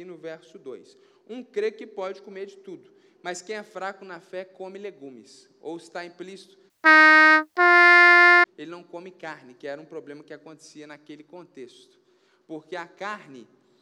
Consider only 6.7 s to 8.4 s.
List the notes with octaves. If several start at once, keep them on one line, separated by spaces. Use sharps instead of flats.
D#4
F4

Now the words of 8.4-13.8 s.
ele não come carne, que era um problema que acontecia naquele contexto. Porque a carne,